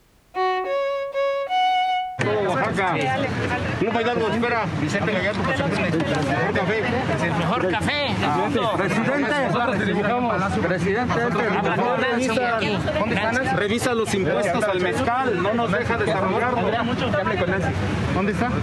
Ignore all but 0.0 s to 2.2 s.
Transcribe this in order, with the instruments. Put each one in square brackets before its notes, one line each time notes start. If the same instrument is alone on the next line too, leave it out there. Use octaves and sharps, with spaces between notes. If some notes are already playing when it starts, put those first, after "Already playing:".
[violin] F#4
C#5
C#5
F#5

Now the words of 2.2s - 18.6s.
todo Oaxaca. No me algo, espera. Vicente Gallardo, por mejor café. El mejor café del mundo. Presidente. Nosotros te dibujamos. Presidente. Revisa, ¿Dónde están? Revisa los impuestos al mezcal. No nos deja desarrollarlo. ¿Dónde está?